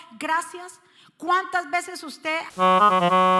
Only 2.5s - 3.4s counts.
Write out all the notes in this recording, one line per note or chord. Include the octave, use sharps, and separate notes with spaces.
F#3
G#3
F#3
F3
F#3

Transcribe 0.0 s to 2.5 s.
gracias. ¿Cuántas veces usted